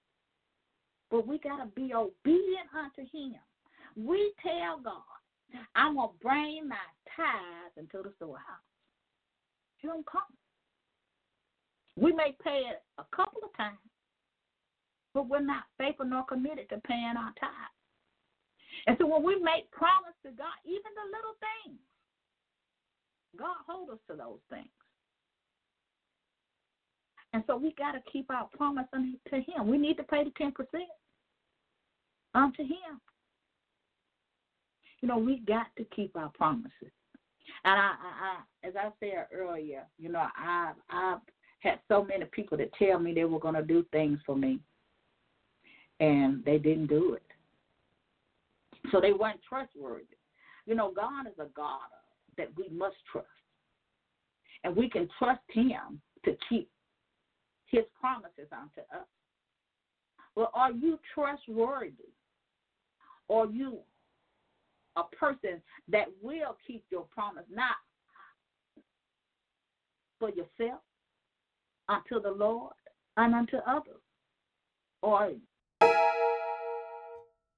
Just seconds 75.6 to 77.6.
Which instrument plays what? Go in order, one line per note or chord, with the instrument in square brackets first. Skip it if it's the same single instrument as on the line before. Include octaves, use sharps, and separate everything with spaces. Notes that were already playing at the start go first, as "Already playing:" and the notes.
[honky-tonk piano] A#4 E5 G#5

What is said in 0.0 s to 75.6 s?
But we got to be obedient unto him. We tell God, I'm going to bring my tithes into the storehouse. You don't come. We may pay it a couple of times, but we're not faithful nor committed to paying our tithes. And so when we make promise to God, even the little things, God hold us to those things. And so we got to keep our promise to Him. We need to pay the 10% unto Him. You know, we got to keep our promises. And I, I, I as I said earlier, you know, I, I had so many people that tell me they were going to do things for me, and they didn't do it. So they weren't trustworthy. You know, God is a God that we must trust. And we can trust Him to keep His promises unto us. Well, are you trustworthy? Or you a person that will keep your promise, not for yourself, unto the Lord, and unto others? Or